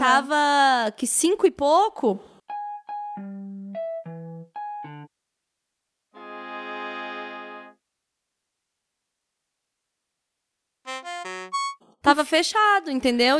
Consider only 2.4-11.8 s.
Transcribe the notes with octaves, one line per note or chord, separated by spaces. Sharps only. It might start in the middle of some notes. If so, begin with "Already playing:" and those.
G#5
G#5
G3
E5
E3
G#5
D3
G#3 C4 F4 G#4 D#5
C4
F4
F#3
C#6